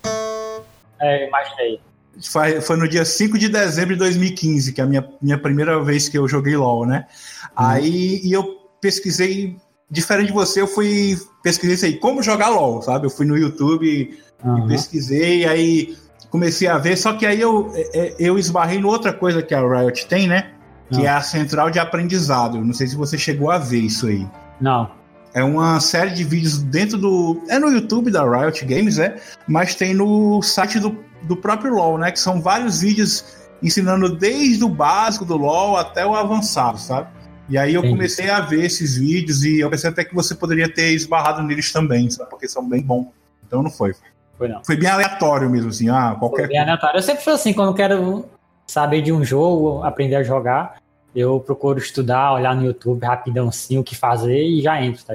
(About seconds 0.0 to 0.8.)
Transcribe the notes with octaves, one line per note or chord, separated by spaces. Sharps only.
A3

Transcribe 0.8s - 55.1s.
É, imaginei. Foi, foi no dia 5 de dezembro de 2015, que é a minha, minha primeira vez que eu joguei LOL, né? Uhum. Aí e eu pesquisei, diferente de você, eu fui pesquisei isso aí, como jogar LOL, sabe? Eu fui no YouTube uhum. e pesquisei, aí comecei a ver, só que aí eu, é, é, eu esbarrei em outra coisa que a Riot tem, né? Que é a central de aprendizado. Não sei se você chegou a ver isso aí. Não. É uma série de vídeos dentro do. É no YouTube da Riot Games, né? Mas tem no site do, do próprio LoL, né? Que são vários vídeos ensinando desde o básico do LoL até o avançado, sabe? E aí eu comecei a ver esses vídeos e eu pensei até que você poderia ter esbarrado neles também, sabe? Porque são bem bons. Então não foi. Foi não. Foi bem aleatório mesmo, assim. Ah, qualquer Foi bem aleatório. Eu sempre sou assim, quando quero saber de um jogo, aprender a jogar, eu procuro estudar, olhar no YouTube rapidão assim o que fazer e já entro, tá